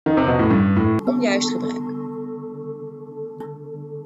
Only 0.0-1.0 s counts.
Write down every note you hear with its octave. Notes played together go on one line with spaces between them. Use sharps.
D#3
C3
B2
A2
G2
A2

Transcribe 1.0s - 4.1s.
onjuist gebruik.